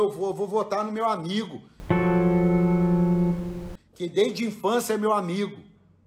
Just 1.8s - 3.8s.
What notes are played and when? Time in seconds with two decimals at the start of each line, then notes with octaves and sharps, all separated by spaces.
1.90 F3 F#3 A4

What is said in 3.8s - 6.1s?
que desde infância é meu amigo,